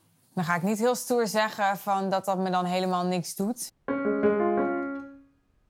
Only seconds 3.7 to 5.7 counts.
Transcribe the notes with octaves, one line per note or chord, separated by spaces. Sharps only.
C#4
G#3
G#3
F4
C#4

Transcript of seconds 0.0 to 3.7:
dan ga ik niet heel stoer zeggen van dat dat me dan helemaal niks doet.